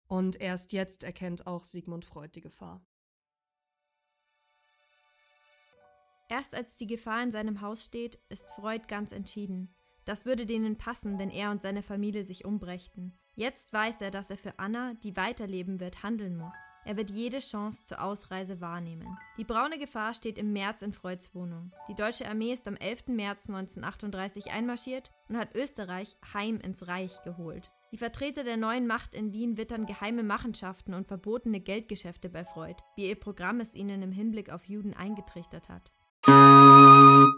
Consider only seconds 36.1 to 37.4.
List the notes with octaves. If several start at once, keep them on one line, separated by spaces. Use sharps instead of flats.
C#3 D#6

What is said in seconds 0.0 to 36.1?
Und erst jetzt erkennt auch Sigmund Freud die Gefahr. Erst als die Gefahr in seinem Haus steht, ist Freud ganz entschieden. Das würde denen passen, wenn er und seine Familie sich umbrächten. Jetzt weiß er, dass er für Anna, die weiterleben wird, handeln muss. Er wird jede Chance zur Ausreise wahrnehmen. Die braune Gefahr steht im März in Freuds Wohnung. Die deutsche Armee ist am 11. März 1938 einmarschiert und hat Österreich heim ins Reich geholt. Die Vertreter der neuen Macht in Wien wittern geheime Machenschaften und verbotene Geldgeschäfte bei Freud, wie ihr Programm es ihnen im Hinblick auf Juden eingetrichtert hat.